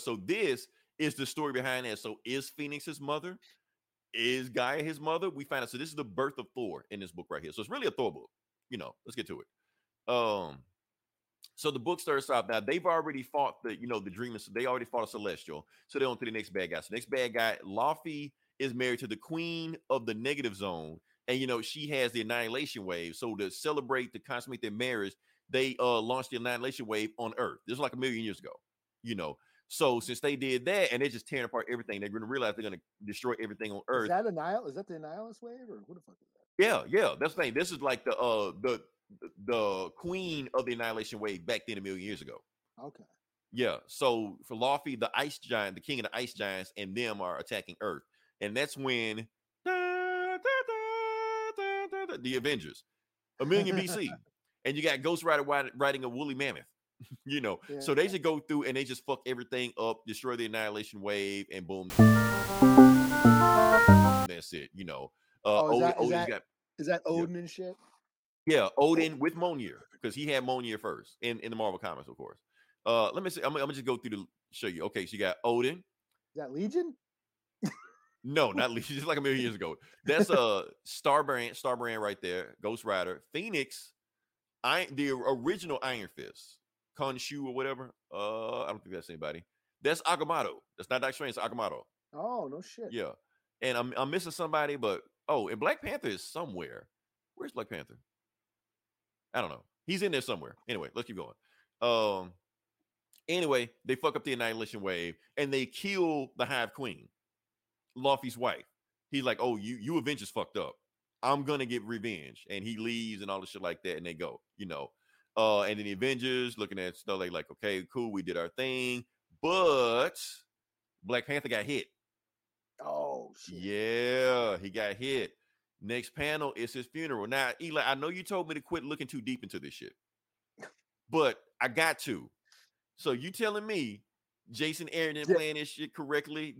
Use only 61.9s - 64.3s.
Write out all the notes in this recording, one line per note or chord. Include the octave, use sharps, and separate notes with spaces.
A2 A3 D5
A#4
G3
G3
C3 C4 G4
C3 C4 D4
D4
D4
A#2 A#3 A4
F4
A3
A#4
G2 G3 D#4
C4